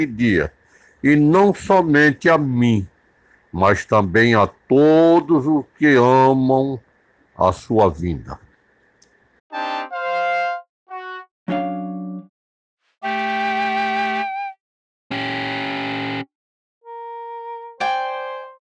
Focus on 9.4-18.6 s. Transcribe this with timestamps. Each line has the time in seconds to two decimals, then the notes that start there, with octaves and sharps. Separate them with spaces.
9.53 C4 D4 D#4 G4 G5 A5
9.93 C5 F5
10.90 F#4
11.48 F#3 C#4 D4 C#5 F5
13.03 A3 G4 G5
15.11 C#4 G4
16.84 A#4
17.80 C5 D5 G5 G#5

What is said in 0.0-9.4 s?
dia, e não somente a mim, mas também a todos os que amam a sua vinda.